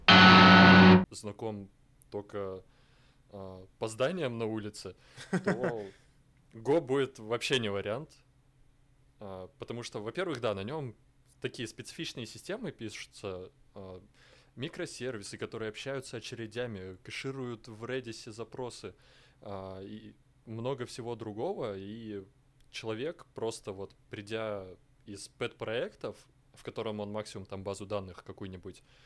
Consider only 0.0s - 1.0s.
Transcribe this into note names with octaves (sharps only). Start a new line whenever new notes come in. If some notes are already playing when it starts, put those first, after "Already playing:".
G2 F#3